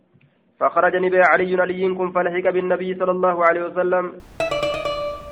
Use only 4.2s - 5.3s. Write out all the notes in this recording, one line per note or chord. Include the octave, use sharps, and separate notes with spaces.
E5
D5
D5
D#5
D5